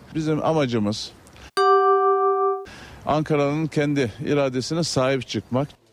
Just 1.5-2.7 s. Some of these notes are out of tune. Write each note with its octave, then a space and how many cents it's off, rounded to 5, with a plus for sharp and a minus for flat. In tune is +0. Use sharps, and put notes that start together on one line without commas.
G4 +0 F#5 +0 D6 +0